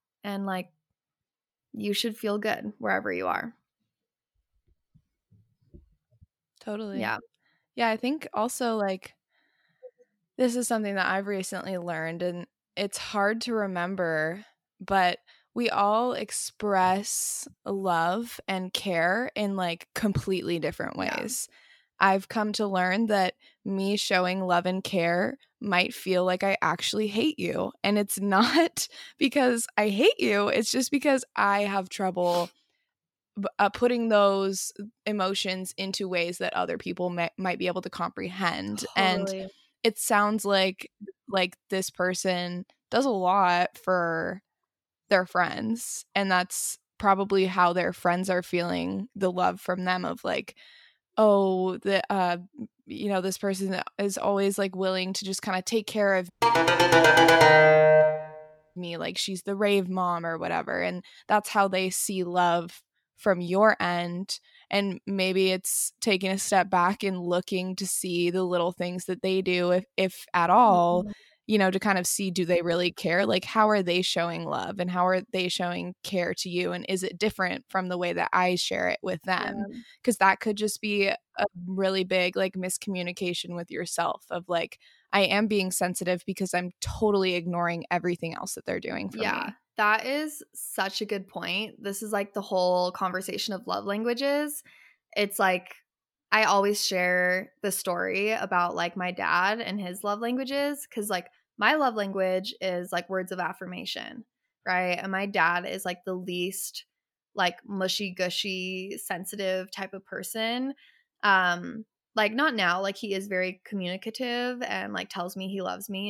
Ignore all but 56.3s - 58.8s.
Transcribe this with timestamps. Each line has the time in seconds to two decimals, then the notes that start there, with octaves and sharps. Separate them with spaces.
56.42 A#3
56.55 E3
56.68 F3
56.80 F3
56.92 E3
57.04 D#3
57.17 E3
57.28 E3
57.41 D#3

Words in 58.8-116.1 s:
me like she's the rave mom or whatever and that's how they see love from your end and maybe it's taking a step back and looking to see the little things that they do if if at all mm-hmm you know, to kind of see do they really care? Like, how are they showing love and how are they showing care to you? And is it different from the way that I share it with them? Because yeah. that could just be a really big, like, miscommunication with yourself of like, I am being sensitive because I'm totally ignoring everything else that they're doing for yeah. me. That is such a good point. This is like the whole conversation of love languages. It's like I always share the story about like my dad and his love languages because like my love language is like words of affirmation, right? And my dad is like the least like mushy gushy sensitive type of person. Um like not now, like he is very communicative and like tells me he loves me